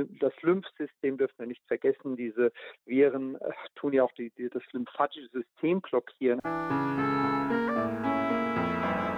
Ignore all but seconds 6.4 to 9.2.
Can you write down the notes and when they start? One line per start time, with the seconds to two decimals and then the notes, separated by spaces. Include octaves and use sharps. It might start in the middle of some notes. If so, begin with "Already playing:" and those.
6.44 E3 D4
6.70 C#3
6.97 C#2 A4
7.23 C#2
7.50 A#3 A#4
7.68 D5
7.76 A2
8.02 C#4 E4
8.30 A#3
8.56 F2
8.82 G1